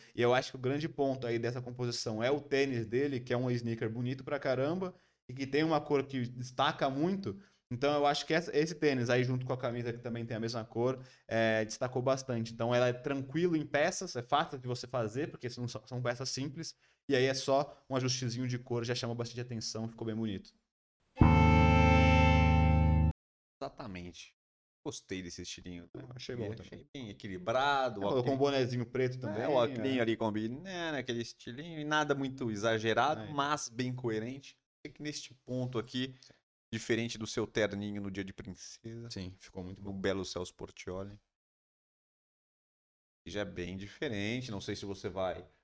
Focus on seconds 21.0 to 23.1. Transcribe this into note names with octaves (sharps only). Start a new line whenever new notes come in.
D#2 G#2 C#3 C4 A4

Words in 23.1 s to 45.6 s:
Exatamente. Gostei desse estilinho. É, achei bom Achei bem equilibrado. o Colocou um bonezinho preto também. É, o óculos né? ali combinando, aquele estilinho, e nada muito exagerado, É. mas bem coerente. Sei que neste ponto aqui, diferente do seu terninho no dia de princesa, Sim, ficou muito bom. belo Celso Portioli. Já é bem diferente, não sei se você vai